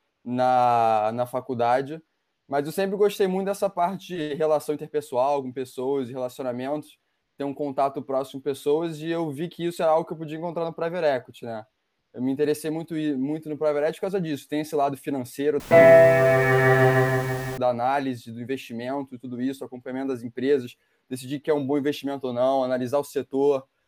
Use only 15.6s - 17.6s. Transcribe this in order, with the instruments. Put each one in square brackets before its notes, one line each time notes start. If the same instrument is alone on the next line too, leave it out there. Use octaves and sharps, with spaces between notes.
[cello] C3 [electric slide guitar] B4 E5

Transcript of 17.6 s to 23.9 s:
da análise, do investimento, tudo isso, acompanhamento das empresas, decidir que é um bom investimento ou não, analisar o setor,